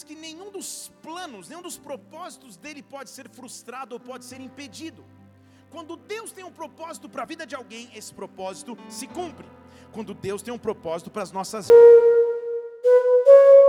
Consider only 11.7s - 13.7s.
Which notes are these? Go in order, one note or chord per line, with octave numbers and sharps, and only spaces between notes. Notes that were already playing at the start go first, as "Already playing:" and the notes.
Already playing: A#4
B4
C#5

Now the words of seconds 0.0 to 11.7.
que nenhum dos planos, nenhum dos propósitos dele pode ser frustrado ou pode ser impedido. Quando Deus tem um propósito para a vida de alguém, esse propósito se cumpre. Quando Deus tem um propósito para as nossas